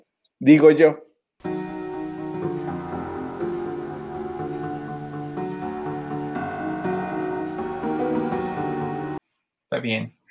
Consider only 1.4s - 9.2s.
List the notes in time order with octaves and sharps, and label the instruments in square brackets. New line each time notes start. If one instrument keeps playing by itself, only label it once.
[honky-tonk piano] D#3 F#3
D#3
D#3
D#3
F#3
D3 F3
F2
F1
F1
D2 F3
D3
D2
D2
D3
D3
D3
D3
D3 F#3
D2
D3
D3
F#1
D#3
F#1 F#3
D#3
D#3
D#2
D#3 A#3
B3
D#3
A#3
D#2 F#3
D3
D3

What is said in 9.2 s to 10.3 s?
Está bien.